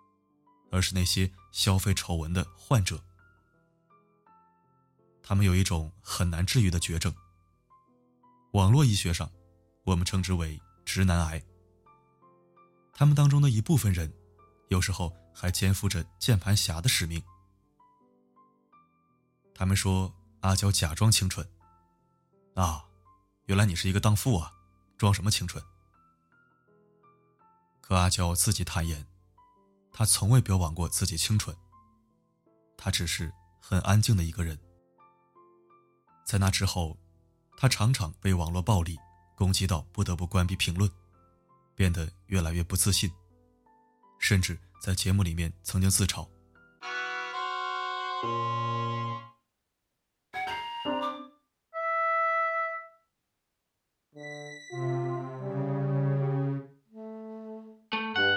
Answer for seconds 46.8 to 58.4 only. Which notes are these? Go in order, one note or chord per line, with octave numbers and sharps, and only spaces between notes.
E3 B3 F#4 F6
F#4 C5
A#2 C#4 C6
F#5 G#6
A#5 G6 C7
C4 D4
D6
E5
D3 B6
C3 F4
C#3 G3
G4
A3
A3
G2 F#5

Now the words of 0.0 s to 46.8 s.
而是那些消费丑闻的患者。他们有一种很难治愈的绝症，网络医学上，我们称之为“直男癌”。他们当中的一部分人，有时候还肩负着键盘侠的使命。他们说阿娇假装清纯，啊，原来你是一个荡妇啊，装什么清纯？可阿娇自己坦言，她从未标榜过自己清纯，她只是很安静的一个人。在那之后，她常常被网络暴力攻击到不得不关闭评论。变得越来越不自信，甚至在节目里面曾经自嘲